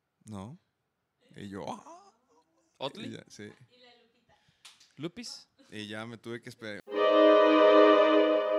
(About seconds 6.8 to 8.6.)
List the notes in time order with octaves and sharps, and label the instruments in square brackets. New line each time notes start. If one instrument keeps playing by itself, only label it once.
[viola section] D#4 G#4 B4 C5 D5 D#5